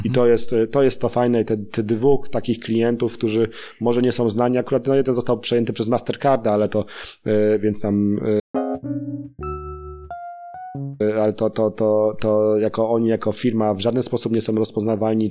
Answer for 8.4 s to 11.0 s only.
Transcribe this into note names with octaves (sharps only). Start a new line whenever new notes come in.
C4 G#4 C#5 D#5 F5 F#5
B2 C#4 D4
D2 F#4 E6
F5
F#5
C#3